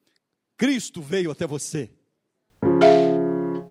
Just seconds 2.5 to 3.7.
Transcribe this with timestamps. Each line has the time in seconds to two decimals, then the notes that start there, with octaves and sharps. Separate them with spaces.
2.62 C#3 F3
2.81 G#4 E5 F5